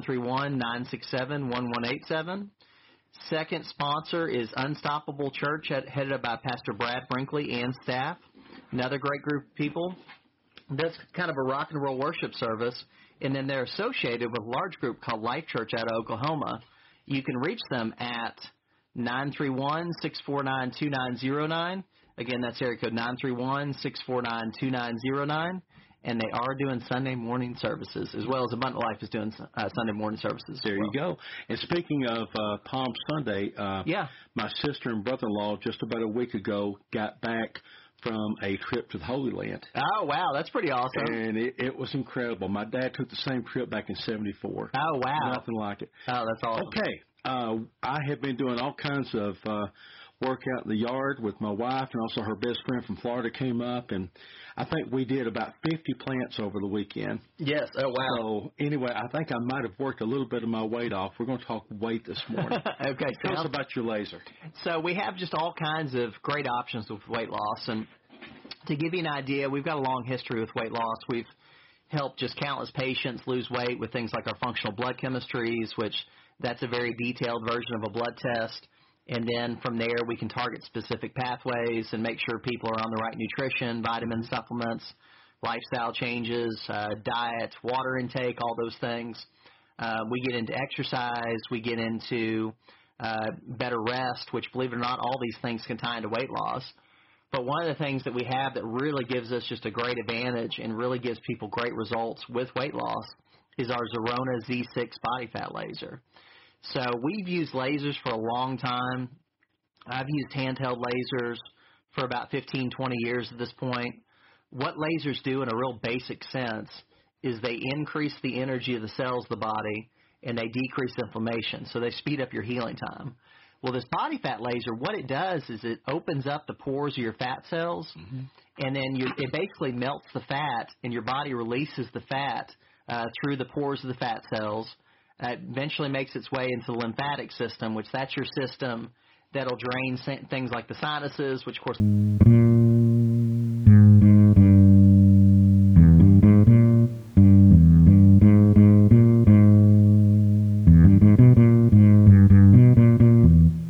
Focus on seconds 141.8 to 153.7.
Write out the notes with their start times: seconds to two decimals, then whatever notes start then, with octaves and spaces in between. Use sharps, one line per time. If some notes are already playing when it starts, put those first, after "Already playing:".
Already playing: G#2
142.21 G#2
142.26 A#2
143.66 G#2
144.02 G#2
144.36 G2
145.76 E2
146.00 G2
146.23 G#2
146.47 A#2
147.17 G2
147.51 E2
147.87 G2
148.22 G#2
148.56 G#2
148.91 A#2
149.27 G#2
150.67 E2
150.84 G2
151.02 G#2
151.19 B2
151.37 A#2
151.72 G#2
152.07 G2
152.30 G2
152.53 B2
152.77 A#2
153.00 A#2
153.23 E2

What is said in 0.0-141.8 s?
three one nine six seven one one eight seven. Second sponsor is Unstoppable Church, head- headed up by Pastor Brad Brinkley and staff. Another great group of people. That's kind of a rock and roll worship service, and then they're associated with a large group called Life Church out of Oklahoma. You can reach them at nine three one six four nine two nine zero nine. Again, that's area code nine three one six four nine two nine zero nine. And they are doing Sunday morning services as well as Abundant Life is doing uh, Sunday morning services. There you go. And speaking of uh, Palm Sunday, uh, Yeah. my sister and brother-in-law just about a week ago got back from a trip to the Holy Land. Oh wow, that's pretty awesome. And it, it was incredible. My dad took the same trip back in '74. Oh wow. Nothing like it. Oh, that's awesome. Okay. Uh, I have been doing all kinds of uh, work out in the yard with my wife, and also her best friend from Florida came up, and I think we did about 50 plants over the weekend. Yes. Oh wow. So anyway, I think I might have worked a little bit of my weight off. We're going to talk weight this morning. okay. Tell us about your laser. So we have just all kinds of great options with weight loss, and to give you an idea, we've got a long history with weight loss. We've helped just countless patients lose weight with things like our functional blood chemistries, which that's a very detailed version of a blood test. And then from there, we can target specific pathways and make sure people are on the right nutrition, vitamin supplements, lifestyle changes, uh, diet, water intake, all those things. Uh, we get into exercise. We get into uh, better rest, which, believe it or not, all these things can tie into weight loss. But one of the things that we have that really gives us just a great advantage and really gives people great results with weight loss is our Zerona Z6 body fat laser. So we've used lasers for a long time. I've used handheld lasers for about 15, 20 years at this point. What lasers do in a real basic sense is they increase the energy of the cells of the body and they decrease inflammation. So they speed up your healing time. Well, this body fat laser, what it does is it opens up the pores of your fat cells, and then you, it basically melts the fat, and your body releases the fat uh, through the pores of the fat cells. It eventually makes its way into the lymphatic system, which that's your system that'll drain things like the sinuses, which of course